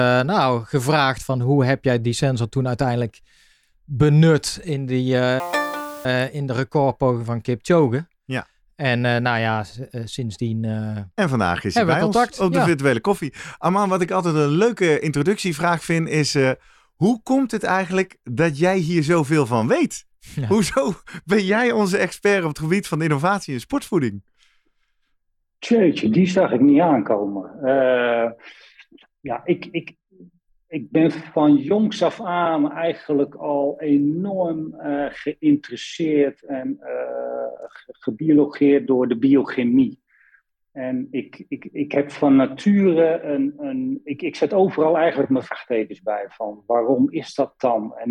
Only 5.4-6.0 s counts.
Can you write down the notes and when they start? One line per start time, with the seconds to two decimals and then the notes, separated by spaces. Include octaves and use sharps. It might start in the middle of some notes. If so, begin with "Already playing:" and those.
Already playing: F3
5.53 D4 D5
5.74 D4